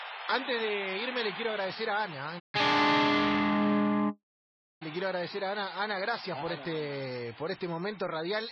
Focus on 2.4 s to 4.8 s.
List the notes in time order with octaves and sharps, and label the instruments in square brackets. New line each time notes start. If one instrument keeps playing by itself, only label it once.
[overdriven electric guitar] G#3 D4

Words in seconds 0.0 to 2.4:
antes de irme le quiero agradecer a Ana, ¿eh?